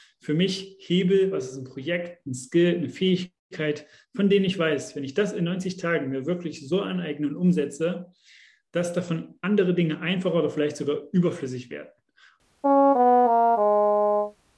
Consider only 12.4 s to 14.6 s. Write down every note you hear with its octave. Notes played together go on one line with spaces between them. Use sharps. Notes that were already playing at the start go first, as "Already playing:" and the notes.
C#4
B3
A#3
G#3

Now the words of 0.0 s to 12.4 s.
für mich Hebel, was ist ein Projekt, ein Skill, eine Fähigkeit, von denen ich weiß, wenn ich das in 90 Tagen mir wirklich so aneignen und umsetze, dass davon andere Dinge einfacher oder vielleicht sogar überflüssig werden.